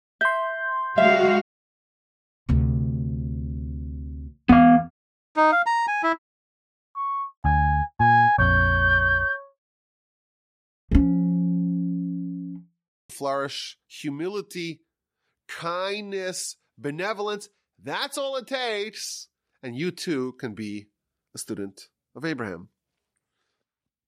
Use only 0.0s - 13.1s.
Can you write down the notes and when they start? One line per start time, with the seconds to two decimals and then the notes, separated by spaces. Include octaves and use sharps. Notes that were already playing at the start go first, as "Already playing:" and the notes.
0.21 E5 C6 G6
0.98 G3 G#3 F#4 E5 F5
2.49 D2 C3
4.49 E2 B3 F5
5.36 D#4
5.52 F5
5.66 A#5
5.88 G#5
6.03 E4
6.96 C#6
7.45 D2 G#5
8.00 A#2 G#5
8.39 A#1 F2 C#5 G6
10.91 F3 C#4